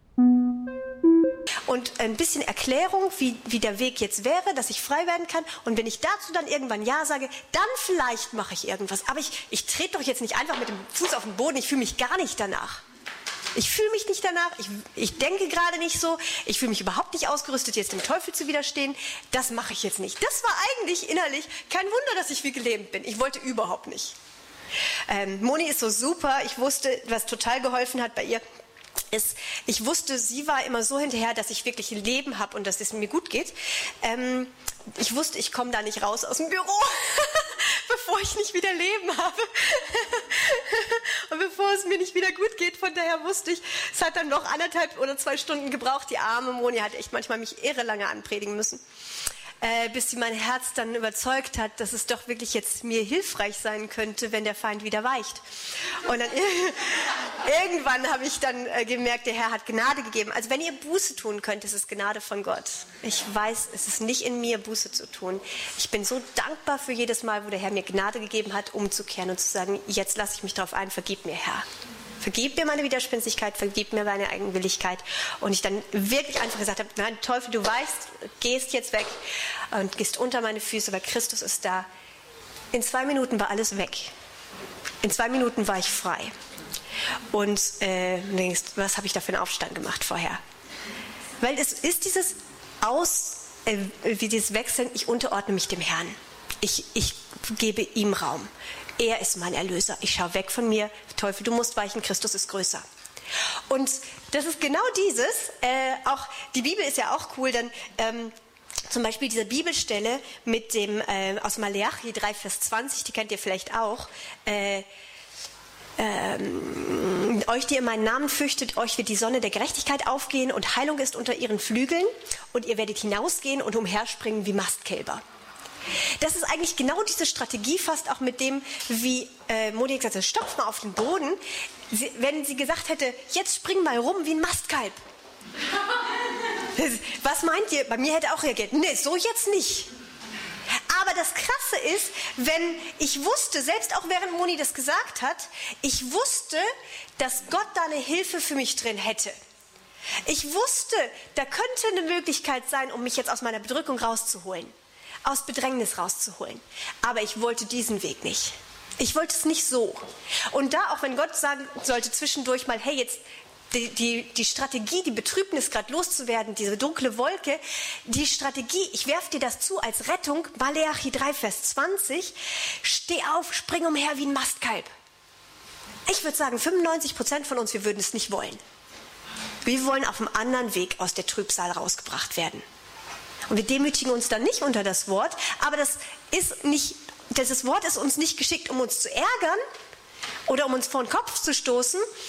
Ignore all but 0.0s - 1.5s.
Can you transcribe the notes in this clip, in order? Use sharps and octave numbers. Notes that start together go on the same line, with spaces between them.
B3
C5
E4
C5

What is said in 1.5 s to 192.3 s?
und ein bisschen Erklärung, wie, wie der Weg jetzt wäre, dass ich frei werden kann. Und wenn ich dazu dann irgendwann Ja sage, dann vielleicht mache ich irgendwas. Aber ich, ich trete doch jetzt nicht einfach mit dem Fuß auf den Boden. Ich fühle mich gar nicht danach. Ich fühle mich nicht danach, ich, ich denke gerade nicht so, ich fühle mich überhaupt nicht ausgerüstet, jetzt dem Teufel zu widerstehen. Das mache ich jetzt nicht. Das war eigentlich innerlich kein Wunder, dass ich wie gelähmt bin. Ich wollte überhaupt nicht. Ähm, Moni ist so super. Ich wusste, was total geholfen hat bei ihr, ist, ich wusste, sie war immer so hinterher, dass ich wirklich ein Leben habe und dass es mir gut geht. Ähm, ich wusste, ich komme da nicht raus aus dem Büro, bevor ich nicht wieder Leben habe. und bevor es mir nicht wieder gut geht. Von daher wusste ich, es hat dann noch anderthalb oder zwei Stunden gebraucht. Die arme Moni hat echt manchmal mich irre lange anpredigen müssen äh, bis sie mein Herz dann überzeugt hat, dass es doch wirklich jetzt mir hilfreich sein könnte, wenn der Feind wieder weicht. Und dann irgendwann habe ich dann äh, gemerkt, der Herr hat Gnade gegeben. Also wenn ihr Buße tun könnt, ist es Gnade von Gott. Ich weiß, es ist nicht in mir, Buße zu tun. Ich bin so dankbar für jedes Mal, wo der Herr mir Gnade gegeben hat, umzukehren und zu sagen, jetzt lasse ich mich darauf ein, vergib mir, Herr. Vergib mir meine Widerspenstigkeit, vergib mir meine Eigenwilligkeit. Und ich dann wirklich einfach gesagt habe, nein, Teufel, du weißt, gehst jetzt weg und gehst unter meine Füße, weil Christus ist da. In zwei Minuten war alles weg. In zwei Minuten war ich frei. Und äh, denkst, was habe ich da für einen Aufstand gemacht vorher? Weil es ist dieses Aus, äh, wie dieses Wechseln, ich unterordne mich dem Herrn. Ich, ich gebe ihm Raum. Er ist mein Erlöser. Ich schaue weg von mir. Teufel, du musst weichen. Christus ist größer. Und das ist genau dieses. Äh, auch die Bibel ist ja auch cool, denn ähm, zum Beispiel diese Bibelstelle mit dem äh, aus Malachi 3 Vers 20, die kennt ihr vielleicht auch. Äh, ähm, euch, die ihr meinen Namen fürchtet, euch wird die Sonne der Gerechtigkeit aufgehen und Heilung ist unter ihren Flügeln und ihr werdet hinausgehen und umherspringen wie Mastkälber. Das ist eigentlich genau diese Strategie fast auch mit dem, wie äh, Modi gesagt hat, stopf mal auf den Boden. Sie, wenn sie gesagt hätte, jetzt spring mal rum wie ein Mastkalb. Was meint ihr? Bei mir hätte auch reagiert. Nee, so jetzt nicht. Aber das Krasse ist, wenn ich wusste, selbst auch während Moni das gesagt hat, ich wusste, dass Gott da eine Hilfe für mich drin hätte. Ich wusste, da könnte eine Möglichkeit sein, um mich jetzt aus meiner Bedrückung rauszuholen aus Bedrängnis rauszuholen. Aber ich wollte diesen Weg nicht. Ich wollte es nicht so. Und da, auch wenn Gott sagen sollte zwischendurch mal, hey, jetzt die, die, die Strategie, die Betrübnis gerade loszuwerden, diese dunkle Wolke, die Strategie, ich werfe dir das zu als Rettung, Maleachi 3, Vers 20, steh auf, spring umher wie ein Mastkalb. Ich würde sagen, 95 Prozent von uns, wir würden es nicht wollen. Wir wollen auf einem anderen Weg aus der Trübsal rausgebracht werden. Und wir demütigen uns dann nicht unter das Wort, aber das ist nicht, dieses Wort ist uns nicht geschickt, um uns zu ärgern, oder um uns vor den Kopf zu stoßen,